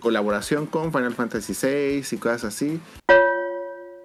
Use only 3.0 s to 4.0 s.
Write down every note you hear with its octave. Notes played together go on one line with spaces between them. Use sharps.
F4 C#5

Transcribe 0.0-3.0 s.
colaboración con Final Fantasy VI y cosas así.